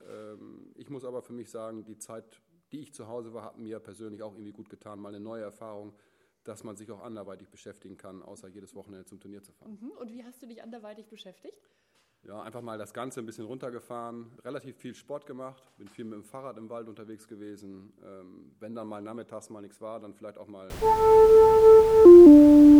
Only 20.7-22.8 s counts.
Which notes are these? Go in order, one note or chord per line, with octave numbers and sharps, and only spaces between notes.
A4
A4
A4
A4
A4
F4
D4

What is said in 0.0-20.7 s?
Ähm, ich muss aber für mich sagen, die Zeit, die ich zu Hause war, hat mir persönlich auch irgendwie gut getan. Mal eine neue Erfahrung dass man sich auch anderweitig beschäftigen kann, außer jedes Wochenende zum Turnier zu fahren. Mhm. Und wie hast du dich anderweitig beschäftigt? Ja, einfach mal das Ganze ein bisschen runtergefahren, relativ viel Sport gemacht, bin viel mit dem Fahrrad im Wald unterwegs gewesen. Ähm, wenn dann mal nachmittags mal nichts war, dann vielleicht auch mal